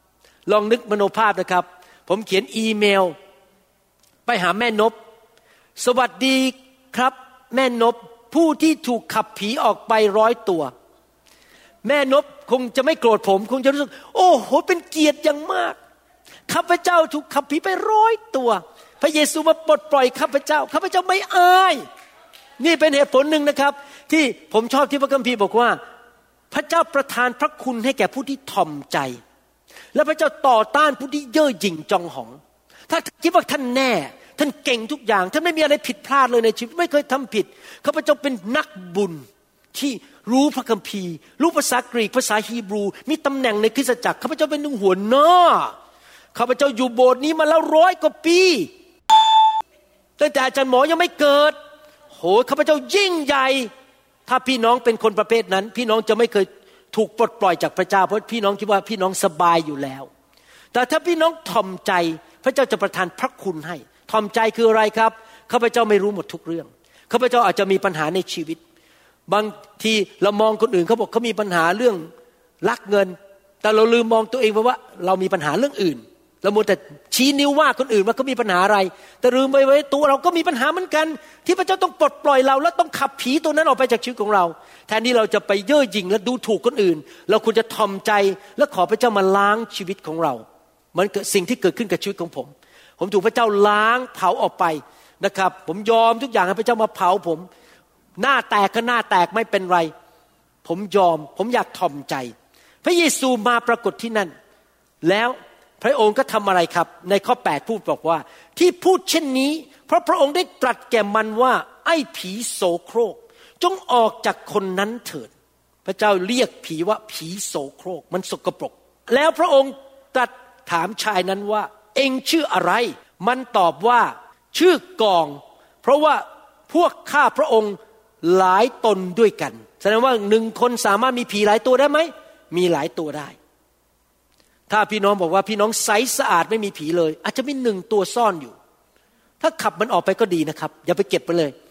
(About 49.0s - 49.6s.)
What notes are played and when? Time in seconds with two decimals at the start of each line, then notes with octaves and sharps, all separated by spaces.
49.10 A5